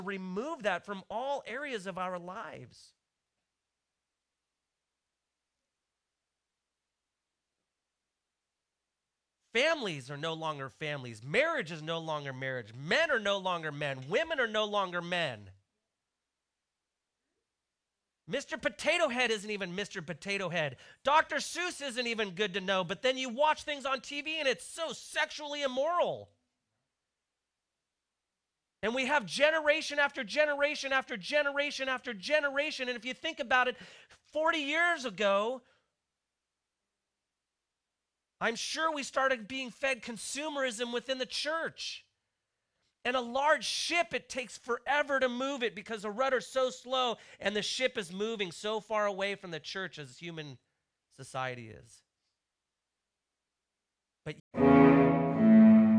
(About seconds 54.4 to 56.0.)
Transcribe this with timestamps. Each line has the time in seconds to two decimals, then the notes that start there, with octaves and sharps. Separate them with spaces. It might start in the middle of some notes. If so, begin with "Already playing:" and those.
54.56 E2 C#3
55.31 A2